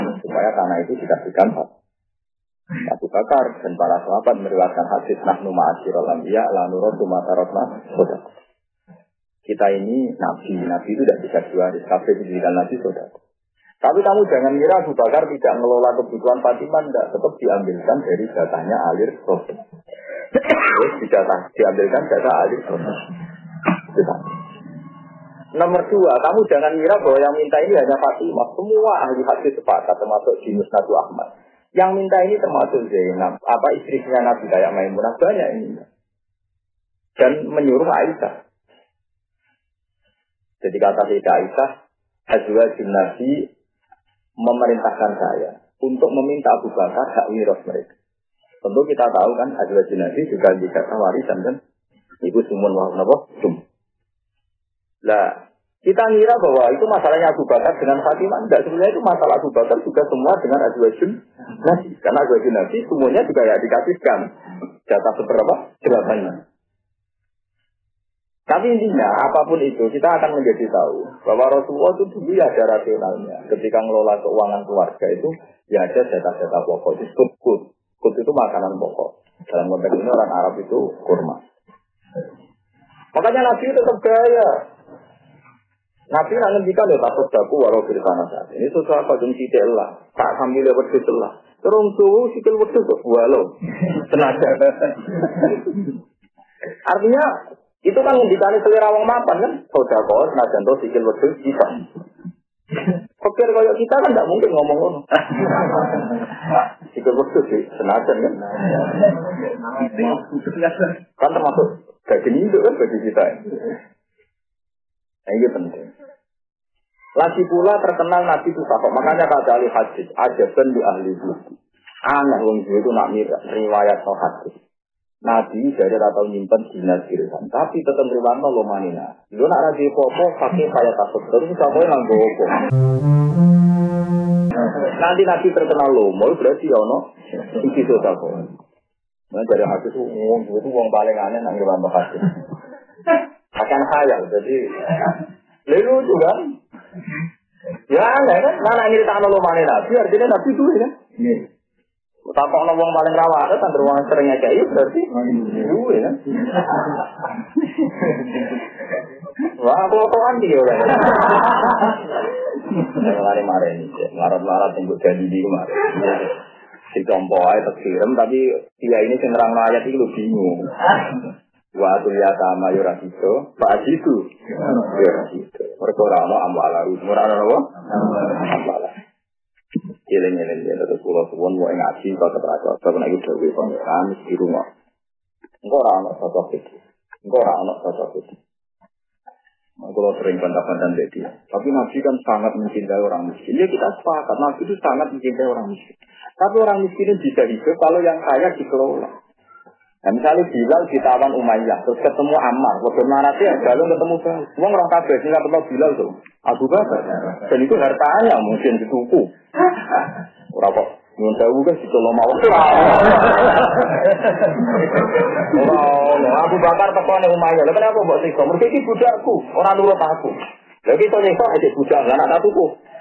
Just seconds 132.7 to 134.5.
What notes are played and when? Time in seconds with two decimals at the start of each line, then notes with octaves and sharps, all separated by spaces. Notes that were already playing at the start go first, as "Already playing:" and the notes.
Already playing: C3
133.03 D3
133.38 F3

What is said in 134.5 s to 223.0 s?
Nanti Nabi terkenal lo, mau berarti ya no, so takut. Nah dari hadis itu wong itu wong paling aneh nang riwayat hadis. Akan khayal, jadi lalu juga Ya aneh kan, mana ini tak lo mana nabi, artinya nabi itu kan. Tak kok wong paling rawa ada kan ruang sering kayak berarti duwe kan. Wah, aku kan dia orang. Lari mare ini, larat-larat yang jadi di kemarin. Si tompo aja terkirim, tapi dia ini cenderang ayat itu bingung. Wa ya sama yura itu, pak itu, yura itu. Mereka orang mau ambala, mereka orang mau ambala. Iling iling ya, terus pulau suwon mau ngaji, kau terpercaya, kau kena itu dewi pangeran di rumah. Engkau orang anak sosok itu. Kalau sering bantah-bantah dia, tapi Nabi kan sangat mencintai orang miskin. Ya kita sepakat, Nabi itu sangat mencintai orang miskin. Tapi orang miskin bisa hidup kalau yang kaya dikelola. Nah, misalnya Bilal ditawan Umayyah, terus ketemu Ammar, waktu narasi ya, lalu ketemu Uang orang kabeh sih nggak kenal Bilal tuh, Abu Bakar. Dan itu hartanya mungkin dituku. Orang kok Nyun sewu kan situ lo mau. Orang Abu Bakar tekone Umayyah. Lha kenapa mbok siksa? Mergo iki budakku, ora nurut aku. To nyiksa aja budak, anak tak tuku.